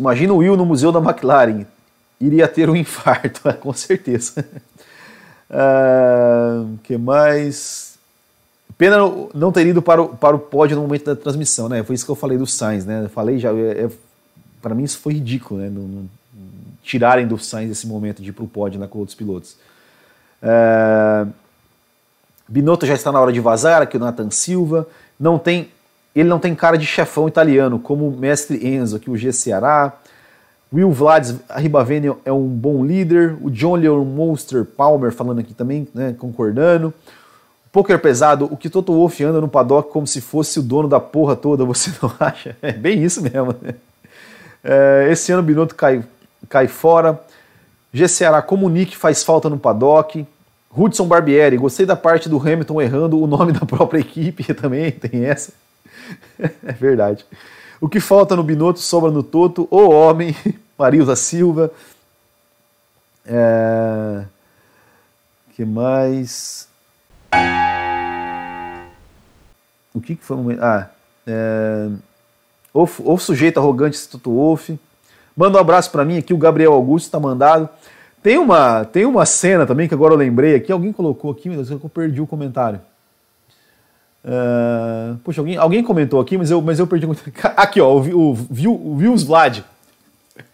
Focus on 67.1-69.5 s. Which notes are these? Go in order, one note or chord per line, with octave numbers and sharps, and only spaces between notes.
F2 F#5 G#5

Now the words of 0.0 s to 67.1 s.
Imagina o Will no museu da McLaren. Iria ter um infarto, com certeza. É... O que mais? Pena não ter ido para o, para o pódio no momento da transmissão, né? Foi isso que eu falei do Sainz, né? Eu falei já, é, é para mim isso foi ridículo, né? Não, não, tirarem do Sainz esse momento de ir para o pódio né, com outros pilotos. É... Binotto já está na hora de vazar, aqui o Nathan Silva. Não tem, ele não tem cara de chefão italiano, como o mestre Enzo, aqui o G Ceará. Will Vlad Ribavene é um bom líder. O John Leon Monster Palmer falando aqui também, né, concordando. Poker pesado, o que Toto Wolff anda no paddock como se fosse o dono da porra toda, você não acha? É bem isso mesmo. Né? É, esse ano o Binotto cai, cai fora. GCará comunique faz falta no paddock. Hudson Barbieri, gostei da parte do Hamilton errando o nome da própria equipe também, tem essa. É verdade. O que falta no Binotto sobra no Toto, o homem, Marilza Silva. É... que mais?